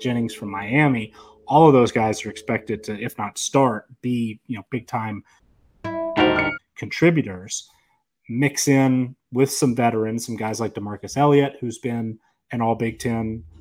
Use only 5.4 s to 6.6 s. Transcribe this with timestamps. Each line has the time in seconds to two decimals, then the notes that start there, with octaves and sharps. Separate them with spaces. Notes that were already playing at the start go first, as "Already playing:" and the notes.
5.84 E4
6.17 D2 A2 D#3 G3 D#4 F#4 A#4 C5
6.36 F6 C#7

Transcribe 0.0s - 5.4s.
Jennings from Miami. All of those guys are expected to, if not start, be you know big time